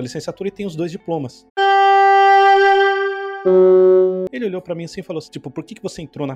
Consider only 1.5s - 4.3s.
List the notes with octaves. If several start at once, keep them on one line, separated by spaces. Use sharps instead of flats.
G4
F#3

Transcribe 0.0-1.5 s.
licenciatura e tenho os dois diplomas.